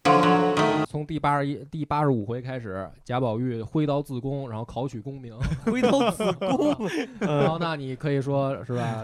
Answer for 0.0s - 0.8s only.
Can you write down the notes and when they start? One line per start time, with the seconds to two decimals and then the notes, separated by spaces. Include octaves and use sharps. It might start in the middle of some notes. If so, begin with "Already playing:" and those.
0.05 D3 F3 F#3
0.23 F#3
0.57 D#3 A3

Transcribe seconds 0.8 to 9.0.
从第八十一、第八十五回开始，贾宝玉挥刀自宫，然后考取功名，挥刀自宫，然后那你可以说是吧？